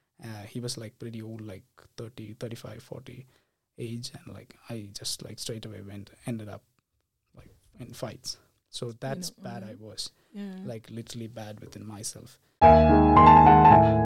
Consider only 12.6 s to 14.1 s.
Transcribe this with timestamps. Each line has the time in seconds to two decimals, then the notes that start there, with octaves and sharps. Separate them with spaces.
12.61 D#2 E5 G#5
12.89 D#3 G#3
13.16 D#2 C6
13.26 A5
13.36 G#5
13.43 D#3 G#3 F#5 A5
13.65 A5
13.70 A2 E5 G#5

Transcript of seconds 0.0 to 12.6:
uh, he was like pretty old like 30 35 40 age and like i just like straight away went ended up like in fights so that's know, bad uh, i was yeah. like literally bad within myself.